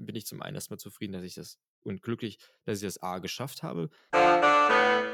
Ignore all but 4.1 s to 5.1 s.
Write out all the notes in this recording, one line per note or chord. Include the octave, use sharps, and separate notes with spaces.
D3 F3
D3 D4
A2 B3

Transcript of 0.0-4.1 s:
bin ich zum einen erstmal zufrieden, dass ich das und glücklich, dass ich das A geschafft habe,